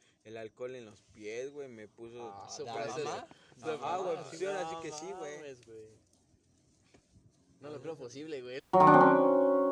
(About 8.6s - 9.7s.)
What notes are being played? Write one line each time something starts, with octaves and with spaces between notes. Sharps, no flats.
F#3
D#3
D4
C4
C#4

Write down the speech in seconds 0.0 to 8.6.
el alcohol en los pies, güey, me puso... Ah, Su ¿de frase- mamá? Ah, güey, pues sí, ahora sí no que sí, güey. No lo creo posible, güey.